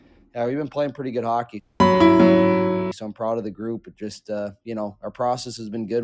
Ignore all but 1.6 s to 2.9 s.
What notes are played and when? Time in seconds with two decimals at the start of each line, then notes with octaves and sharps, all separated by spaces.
1.80 F#3 B5
2.00 E4
2.20 F#3